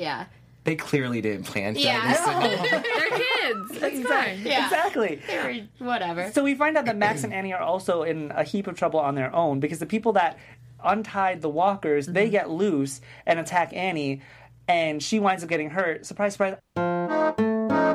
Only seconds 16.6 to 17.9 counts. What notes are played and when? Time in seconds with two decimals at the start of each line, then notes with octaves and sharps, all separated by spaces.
16.76 F3
17.07 F3 A3 D#4
17.38 A3
17.70 F3 A3 C#4 D#4